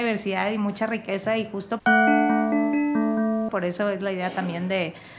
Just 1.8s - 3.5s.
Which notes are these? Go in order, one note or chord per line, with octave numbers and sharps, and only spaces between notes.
A3 F#5 F#6
D4
A3
D4
D4
A3
A3